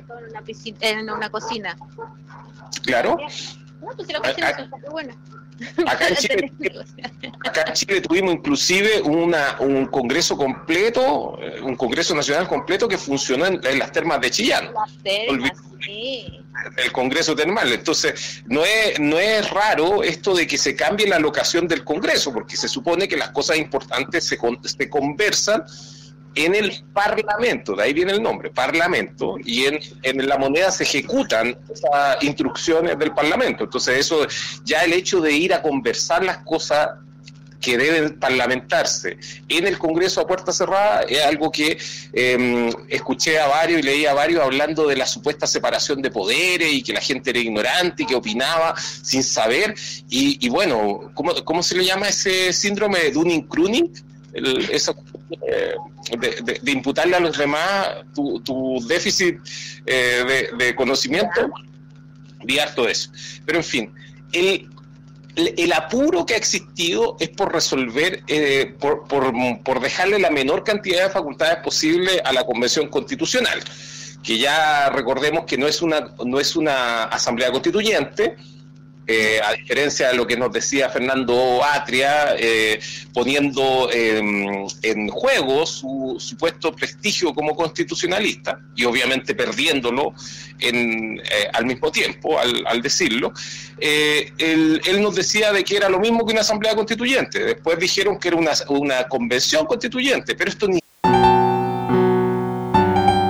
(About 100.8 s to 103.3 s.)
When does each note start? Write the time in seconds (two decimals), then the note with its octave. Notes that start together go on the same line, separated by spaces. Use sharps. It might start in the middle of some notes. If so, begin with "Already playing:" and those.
101.04 B2 F#3 A5
101.13 G5
101.23 A5
101.89 B2 F#3
102.74 G2 F#3 A5
102.96 G5
103.08 G5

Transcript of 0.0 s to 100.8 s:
en una, piscina, en una cocina. Claro. No, pues si la es buena. Acá en, Chile, acá en Chile tuvimos inclusive una, un congreso completo, eh, un congreso nacional completo que funcionó en, las termas de Chillán. Las termas, sí. El congreso termal. Entonces, no es, no es raro esto de que se cambie la locación del congreso, porque se supone que las cosas importantes se, se conversan en el Parlamento, de ahí viene el nombre, Parlamento, y en, en, la moneda se ejecutan esas instrucciones del Parlamento. Entonces eso, ya el hecho de ir a conversar las cosas que deben parlamentarse en el Congreso a puerta cerrada es algo que em, escuché a varios y leí a varios hablando de la supuesta separación de poderes y que la gente era ignorante y que opinaba sin saber. Y, bueno, ¿cómo, ¿cómo, se le llama ese síndrome de Dunning-Kruning? Eso eh, de, imputarle a los demás tu, déficit eh, de, conocimiento y harto de eso. Pero en fin, el, el, apuro que ha existido es por resolver, eh, por, por, por dejarle la menor cantidad de facultades posible a la Convención Constitucional, que ya recordemos que no es una, no es una asamblea constituyente, eh, a diferencia de lo que nos decía Fernando Atria, eh, poniendo en juego su supuesto prestigio como constitucionalista y obviamente perdiéndolo en, eh, al mismo tiempo al, decirlo, él, nos decía de que era lo mismo que una asamblea constituyente. Después dijeron que era una, una convención constituyente, pero esto ni